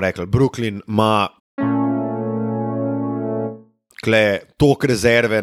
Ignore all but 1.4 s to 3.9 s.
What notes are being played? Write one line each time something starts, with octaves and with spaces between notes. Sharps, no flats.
A#2 A3 C#4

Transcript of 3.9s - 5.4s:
kle toliko rezerve